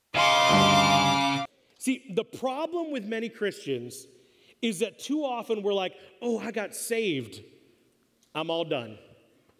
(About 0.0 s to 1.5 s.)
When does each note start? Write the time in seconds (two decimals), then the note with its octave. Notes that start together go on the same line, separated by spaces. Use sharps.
0.15 C#3 D#5 F5 C6 D6
0.49 D2 G2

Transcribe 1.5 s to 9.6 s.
See, the problem with many Christians is that too often we're like, oh, I got saved. I'm all done.